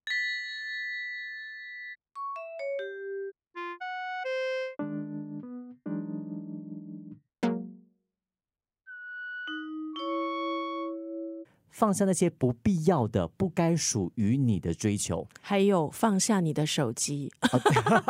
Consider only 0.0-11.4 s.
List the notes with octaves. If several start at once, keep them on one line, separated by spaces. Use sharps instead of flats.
A6 B6
C#6
E5
C#5
G4
F4
F#5
C5
D#3 G#3 D4
B3
E3 F#3 G#3 D4 D#4
F#3 G#3 A#3
F#6
D#4
E4 C#5 C#6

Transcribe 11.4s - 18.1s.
放下那些不必要的、不该属于你的追求。还有放下你的手机，